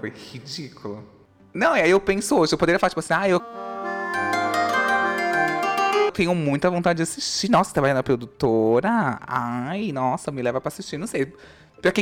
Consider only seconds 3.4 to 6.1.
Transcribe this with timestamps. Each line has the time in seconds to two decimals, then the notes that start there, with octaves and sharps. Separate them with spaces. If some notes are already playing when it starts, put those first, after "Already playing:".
Already playing: A#3
3.53 G3
3.83 F4
4.14 G#2 G5
4.33 F5
4.43 A#3
4.54 D#5
4.69 D5
4.73 G3 C5
4.88 G5
5.03 F4
5.18 F5
5.33 D#3 G5
5.48 F5
5.62 A#3 G4
5.77 G4
5.93 G3 G#4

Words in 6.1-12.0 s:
tenho muita vontade de assistir. Nossa, você trabalha na produtora? Ai, nossa, me leva pra assistir. Não sei. Pra que